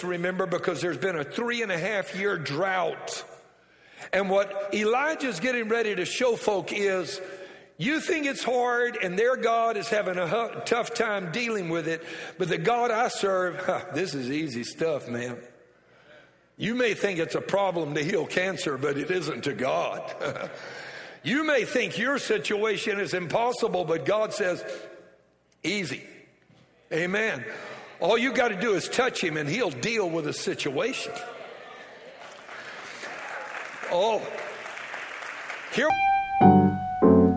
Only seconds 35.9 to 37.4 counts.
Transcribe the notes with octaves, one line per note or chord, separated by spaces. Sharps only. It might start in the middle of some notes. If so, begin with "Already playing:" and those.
Already playing: G5
G2 D3 F#3 F#5
F#2 F#3 A3 C4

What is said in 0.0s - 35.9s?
remember, because there's been a three and a half year drought. And what Elijah's getting ready to show folk is, you think it's hard and their God is having a tough time dealing with it, but the God I serve, huh, this is easy stuff, man. You may think it's a problem to heal cancer, but it isn't to God. you may think your situation is impossible, but God says, easy. Amen. All you got to do is touch him and he'll deal with the situation. Oh, hear